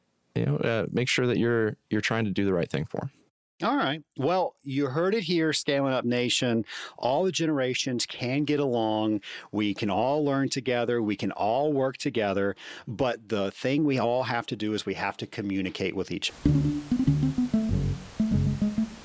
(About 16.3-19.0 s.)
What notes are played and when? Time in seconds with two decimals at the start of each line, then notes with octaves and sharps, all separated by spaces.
16.45 D2 D3 D4
16.55 C#4
16.65 D4
16.91 B3
16.99 C4
17.07 D2 D3 C#4
17.23 C4
17.38 B3
17.54 A3
17.69 G1 F#2 C#3
18.20 A3
18.31 G1 F#2 C#3 G#3
18.46 G#3
18.61 G#3
18.78 A3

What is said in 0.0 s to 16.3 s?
you know, uh, make sure that you're you're trying to do the right thing for them. All right. Well, you heard it here, Scaling Up Nation. All the generations can get along. We can all learn together. We can all work together. But the thing we all have to do is we have to communicate with each